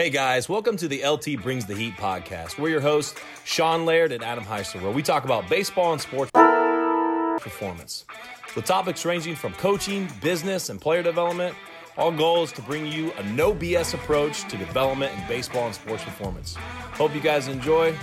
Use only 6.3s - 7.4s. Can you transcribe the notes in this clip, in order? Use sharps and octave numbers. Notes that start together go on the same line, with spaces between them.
B3 E4 A4 A#4